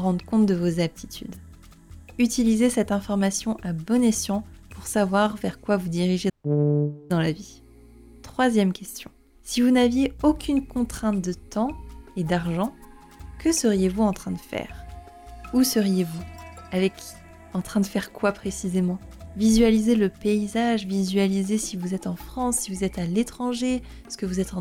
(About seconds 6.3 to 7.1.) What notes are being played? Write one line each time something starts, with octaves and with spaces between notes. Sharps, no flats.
D3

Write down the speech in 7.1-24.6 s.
dans la vie. Troisième question. Si vous n'aviez aucune contrainte de temps et d'argent, que seriez-vous en train de faire? Où seriez-vous? Avec qui? En train de faire quoi précisément? Visualisez le paysage, visualisez si vous êtes en France, si vous êtes à l'étranger, ce que vous êtes en